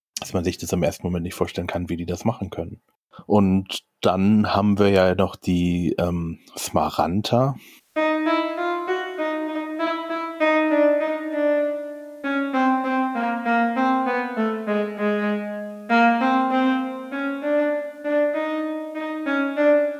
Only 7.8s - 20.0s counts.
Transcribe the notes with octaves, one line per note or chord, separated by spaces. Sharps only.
D#4
E4
F4
F#4
D#4
D#4
E4
E4
D#4
D4
D#4
D4
C#4
C4
C4
A#3
A#3
C4
B3
A3
G#3
G#3
A#3
C4
C4
C#4
D4
D4
D#4
D#4
C#4
D4